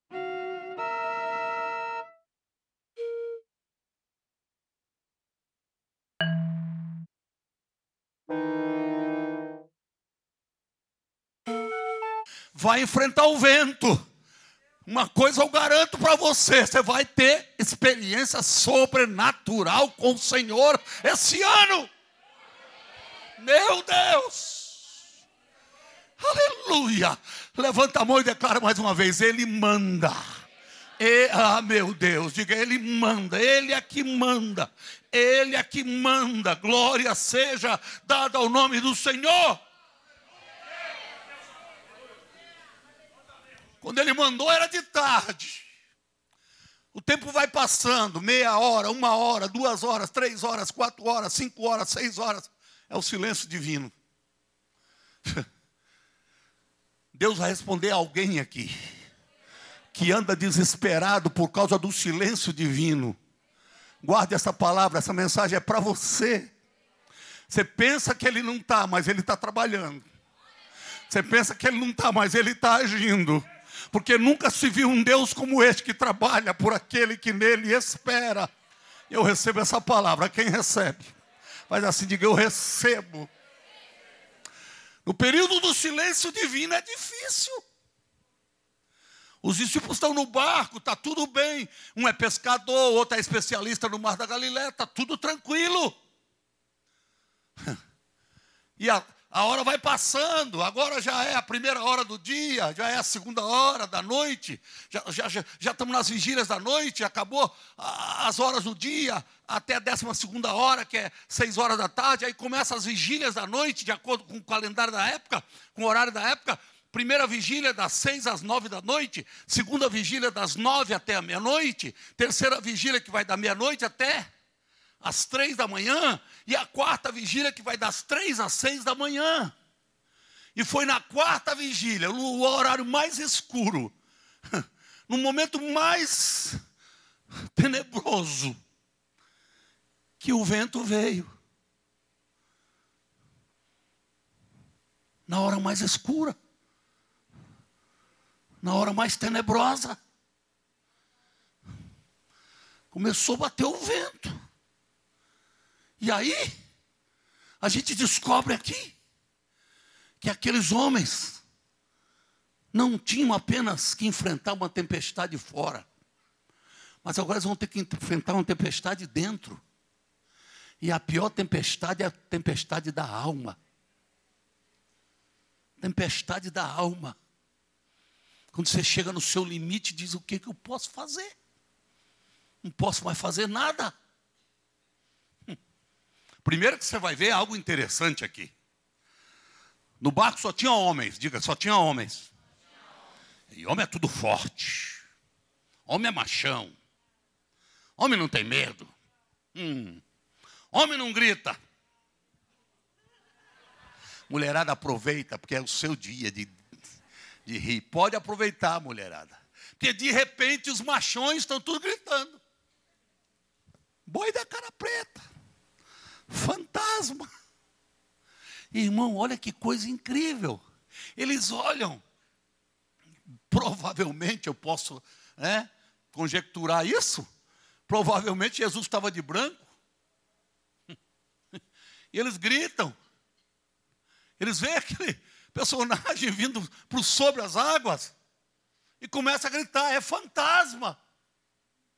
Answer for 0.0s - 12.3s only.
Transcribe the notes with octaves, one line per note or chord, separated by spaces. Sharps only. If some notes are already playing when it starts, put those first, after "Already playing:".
F#4 F5
A#4 E5 E6
A#4
E3
D#3 E3 D#4
A#3 A4
F#5
A5